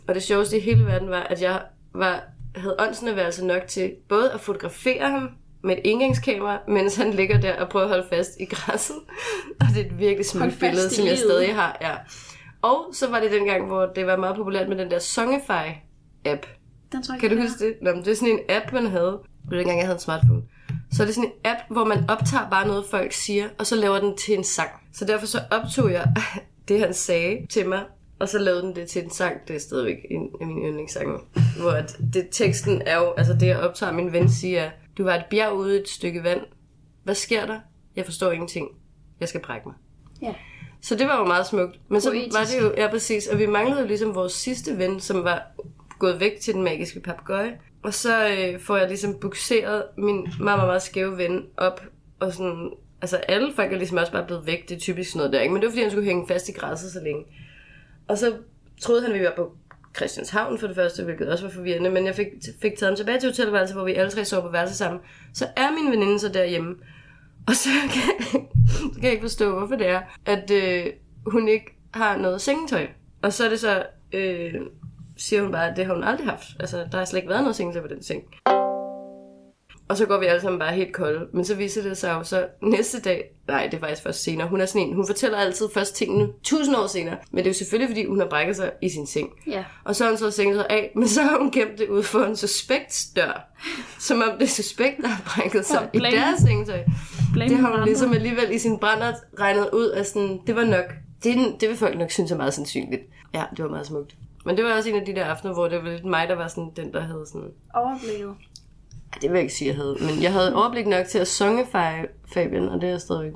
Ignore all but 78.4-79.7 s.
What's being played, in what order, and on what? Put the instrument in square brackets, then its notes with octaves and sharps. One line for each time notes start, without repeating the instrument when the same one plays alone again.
[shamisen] G3 C4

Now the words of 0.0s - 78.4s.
Og det sjoveste i hele verden var, at jeg var, havde åndsnærværelse nok til både at fotografere ham med et indgangskamera, mens han ligger der og prøver at holde fast i græsset. Og det er et virkelig smukt billede, som jeg stadig har. Ja. Og så var det den gang, hvor det var meget populært med den der Songify-app. Den tror jeg Kan du huske det? Nå, det er sådan en app, man havde. Det var dengang, jeg havde en smartphone. Så er det sådan en app, hvor man optager bare noget, folk siger, og så laver den til en sang. Så derfor så optog jeg det, han sagde til mig, og så lavede den det til en sang. Det er stadigvæk en af mine yndlingssange. Hvor at det, teksten er jo, altså det jeg optager, min ven siger, du var et bjerg ude i et stykke vand. Hvad sker der? Jeg forstår ingenting. Jeg skal brække mig. Ja. Så det var jo meget smukt. Men så Poetisk. var det jo, ja præcis, og vi manglede jo ligesom vores sidste ven, som var gået væk til den magiske papegøje. Og så øh, får jeg ligesom bukseret min meget, meget, meget skæve ven op, og sådan, altså alle folk er ligesom også bare blevet væk, det er typisk sådan noget der, ikke? Men det var fordi, han skulle hænge fast i græsset så længe. Og så troede han, vi var på Christianshavn for det første, hvilket også var forvirrende, men jeg fik, fik taget ham tilbage til hotelværelset, hvor vi alle tre sov på værelse sammen. Så er min veninde så derhjemme, og så kan, så kan jeg ikke forstå, hvorfor det er, at øh, hun ikke har noget sengetøj. Og så er det så, øh, siger hun bare, at det har hun aldrig haft. Altså, der har slet ikke været noget sengetøj på den seng.